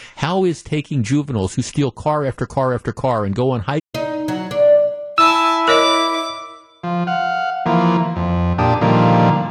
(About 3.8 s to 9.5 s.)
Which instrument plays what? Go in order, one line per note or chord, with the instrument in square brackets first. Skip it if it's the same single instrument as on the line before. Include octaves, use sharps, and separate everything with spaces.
[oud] D#4
F#3
D4
[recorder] E4 [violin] G#5 A5 [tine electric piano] E6
[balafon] A#4 C#5 D#5 [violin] D6
[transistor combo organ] F3
F5 F#5
E3 F3 A#3
F2
A#2 D4 G4 A5 D#6
A#2 D3 D#3 F3 G3 A#3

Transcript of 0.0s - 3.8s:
How is taking juveniles who steal car after car after car and go on high